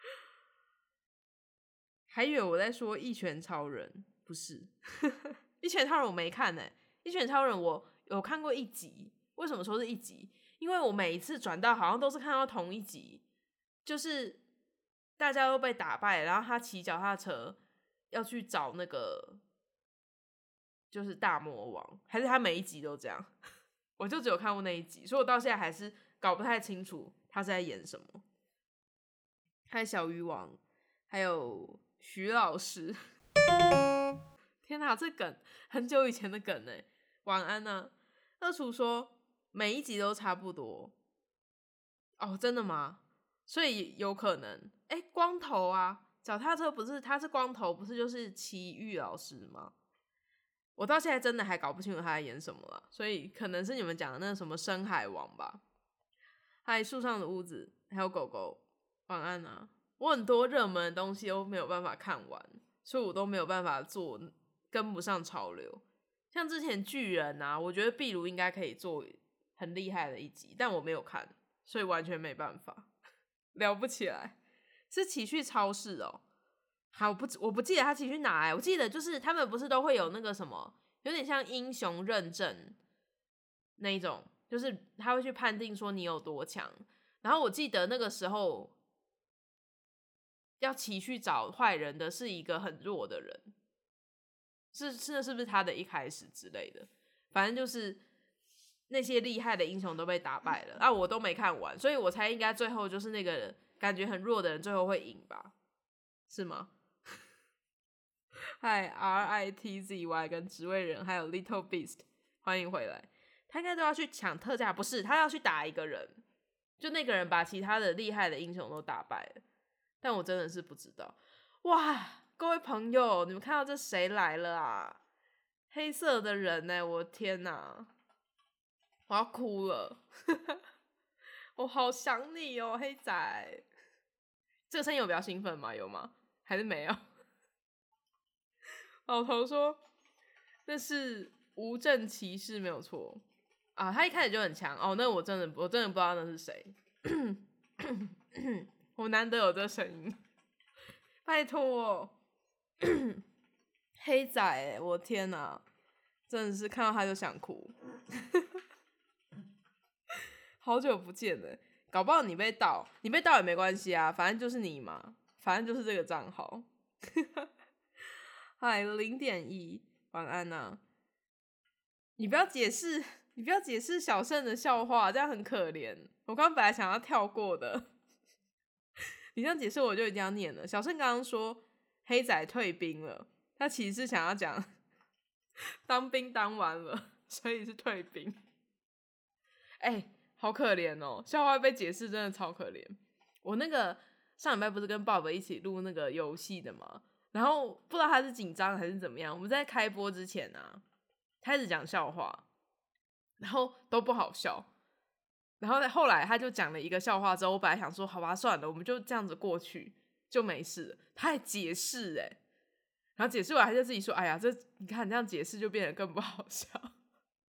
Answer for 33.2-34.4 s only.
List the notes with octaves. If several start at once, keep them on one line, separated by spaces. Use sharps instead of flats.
D5
F4
F4
C#4